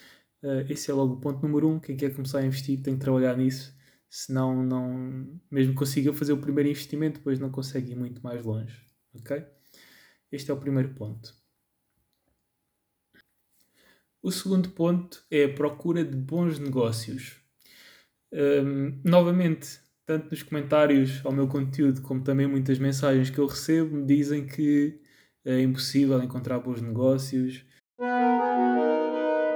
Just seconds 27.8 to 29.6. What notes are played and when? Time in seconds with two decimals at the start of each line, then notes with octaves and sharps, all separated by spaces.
28.01 B3 B4
28.19 A#4
28.38 B3 G#4
28.57 F#4
28.74 D#4 A#4
29.11 D#4 B4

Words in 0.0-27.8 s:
Uh, esse é logo o ponto número um. Quem quer começar a investir tem que trabalhar nisso, senão, não, mesmo consiga fazer o primeiro investimento, depois não consegue ir muito mais longe. Ok? Este é o primeiro ponto. O segundo ponto é a procura de bons negócios. Um, novamente, tanto nos comentários ao meu conteúdo, como também muitas mensagens que eu recebo, me dizem que é impossível encontrar bons negócios,